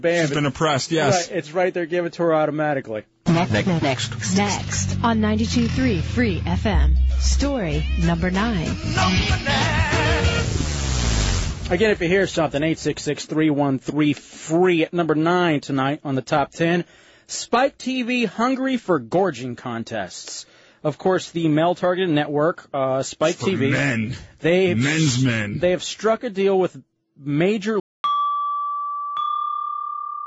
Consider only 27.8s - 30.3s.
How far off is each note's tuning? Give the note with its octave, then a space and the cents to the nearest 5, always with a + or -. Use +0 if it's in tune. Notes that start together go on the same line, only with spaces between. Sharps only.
D6 -20
D6 +30